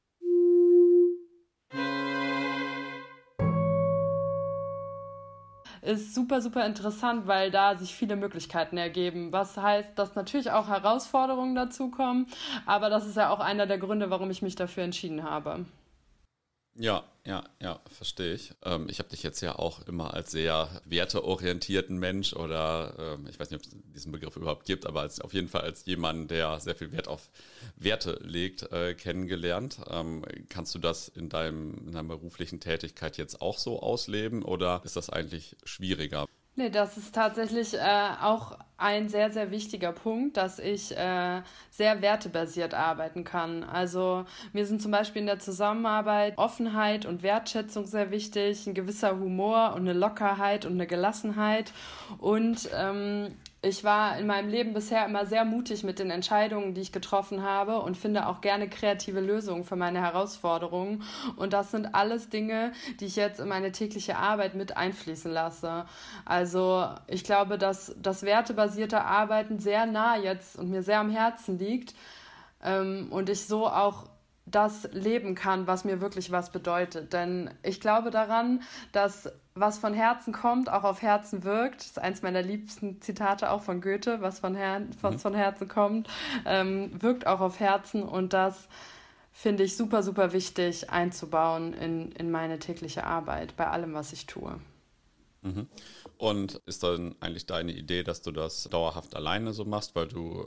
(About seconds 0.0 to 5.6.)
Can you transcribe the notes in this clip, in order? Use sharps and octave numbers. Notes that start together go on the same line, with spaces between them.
F4
C#3 B4 C5
G#1 E3 C#5